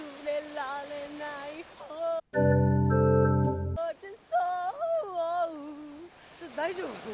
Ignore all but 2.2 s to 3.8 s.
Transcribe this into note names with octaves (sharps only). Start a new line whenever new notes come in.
F2 C3 G3 D4 B4 D5
A4 C5
F2